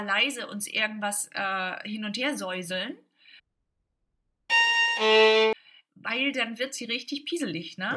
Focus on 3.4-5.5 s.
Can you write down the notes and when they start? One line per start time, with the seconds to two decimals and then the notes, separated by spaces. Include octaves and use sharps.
4.50 A#5
4.99 A3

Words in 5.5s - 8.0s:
weil dann wird sie richtig pieselig, ne?